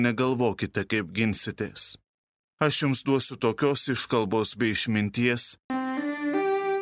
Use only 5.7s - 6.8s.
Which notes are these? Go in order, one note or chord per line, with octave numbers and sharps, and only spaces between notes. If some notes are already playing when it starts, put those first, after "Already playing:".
Already playing: C4
D4
G4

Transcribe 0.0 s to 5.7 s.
negalvokite, kaip ginsitės. Aš jums duosiu tokios iškalbos bei išminties,